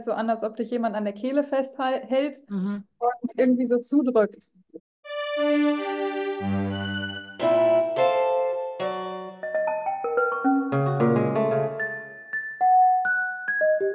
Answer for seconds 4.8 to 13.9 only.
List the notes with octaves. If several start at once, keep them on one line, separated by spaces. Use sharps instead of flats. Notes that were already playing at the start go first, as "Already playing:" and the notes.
D5
D4
G4
G2
F#6
A#2 G3 E4
G4 A4 C5 F5 A5
F#3 D5
D#5
D#5
A5
G5
A#4
B4
C#6
C#4
C#3
F#4
A#2
G#3
A3
C#3
A6
A6
F#5
F#6
G#6
D#5
G4